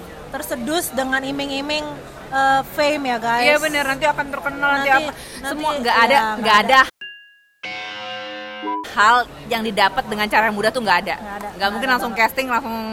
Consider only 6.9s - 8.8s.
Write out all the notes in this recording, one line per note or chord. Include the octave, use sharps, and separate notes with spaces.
G#6 F7
C5 F#5
D#4 G#4 B5